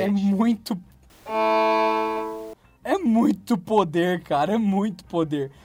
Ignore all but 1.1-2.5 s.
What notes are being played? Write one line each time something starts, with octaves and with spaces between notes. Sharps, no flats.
A3 E4